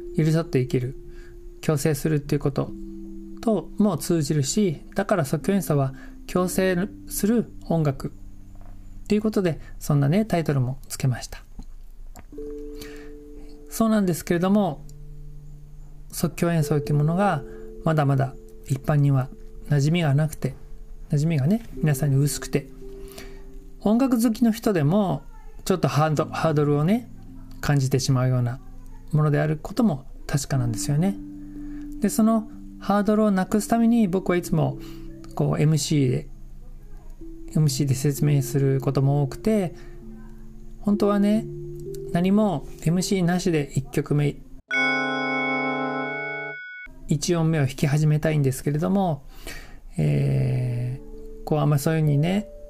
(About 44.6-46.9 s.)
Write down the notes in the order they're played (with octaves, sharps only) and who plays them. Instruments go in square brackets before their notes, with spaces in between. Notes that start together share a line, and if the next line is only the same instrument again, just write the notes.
[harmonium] D3 G#4 E5 [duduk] C4 [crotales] F#6 C#7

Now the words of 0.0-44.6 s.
寄り添って生きる共生するっていうこととも通じるしだから即興演奏は共生する音楽ということでそんなねタイトルもつけましたそうなんですけれども即興演奏というものがまだまだ一般には馴染みがなくて馴染みがね皆さんに薄くて音楽好きの人でもちょっとハードハードルをね感じてしまうようなものであることも確かなんですよね。でそのハードルをなくすために僕はいつも こう MC で MC で説明することも多くて 本当はね 何も MC なしで1曲目